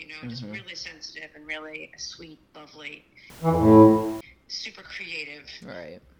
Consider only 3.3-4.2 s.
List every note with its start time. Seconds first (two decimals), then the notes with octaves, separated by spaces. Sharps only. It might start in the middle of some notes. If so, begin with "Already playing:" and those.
3.43 E3
3.50 F2
3.58 A2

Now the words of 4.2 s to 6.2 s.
super creative Right.